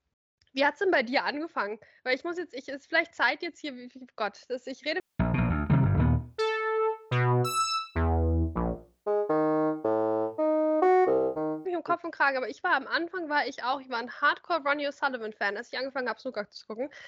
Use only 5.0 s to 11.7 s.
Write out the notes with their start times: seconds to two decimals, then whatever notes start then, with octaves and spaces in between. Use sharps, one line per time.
5.19 A#1
5.34 A#1 B2
5.50 D2
5.70 C3 D#3 G3
5.83 G1 G2
5.97 D#2 A#2 G#3 B3
6.38 A4
7.11 B2
7.44 E6
7.95 E2
8.55 A#1
9.06 G#3
9.29 D#3
9.84 A2
10.38 D#4
10.82 F#4
11.07 C2
11.36 D#3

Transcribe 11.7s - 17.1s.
mich um Kopf und Kragen, aber ich war am Anfang, war ich auch, ich war ein Hardcore Ronnie O'Sullivan-Fan, als ich angefangen habe, Snooker zu gucken.